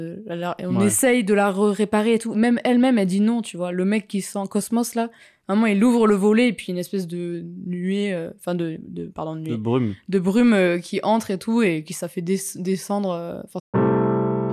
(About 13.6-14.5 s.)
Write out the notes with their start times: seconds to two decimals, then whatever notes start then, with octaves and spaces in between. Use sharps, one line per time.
13.74 C3 G3 A3 C4 E4